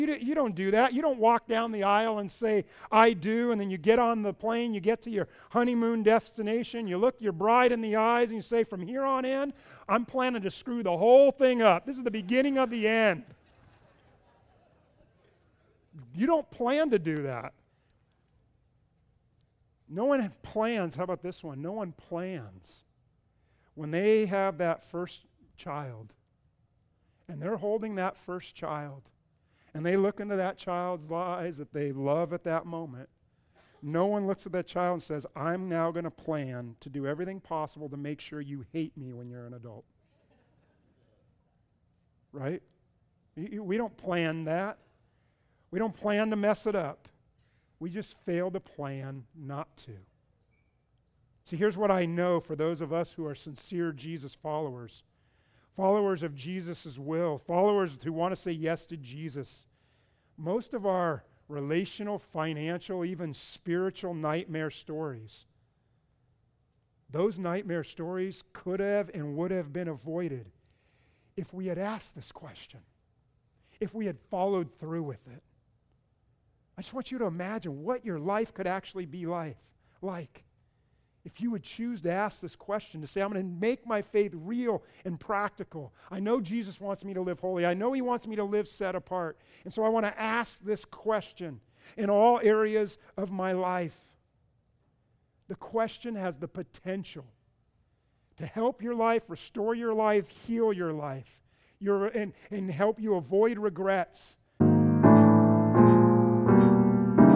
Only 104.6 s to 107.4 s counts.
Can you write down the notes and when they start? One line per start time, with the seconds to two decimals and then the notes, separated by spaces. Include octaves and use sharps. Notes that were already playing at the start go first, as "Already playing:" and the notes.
Already playing: G#2 D#3 F#3 A#3 D#4
105.03 A2 E3 A3 D4
105.74 A#2 F3 G#3
106.46 B2 G3 A#3
107.18 C#3 E3 G3 A#3 D#4